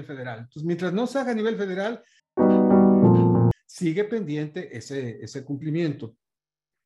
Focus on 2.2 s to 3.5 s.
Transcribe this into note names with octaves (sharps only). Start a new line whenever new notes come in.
G3 B3 D#4 F#4
G3 B3 D#4 F#4
A#2 F3 A3 C4
A#2 F3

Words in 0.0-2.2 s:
federal. Entonces, mientras no se haga a nivel federal,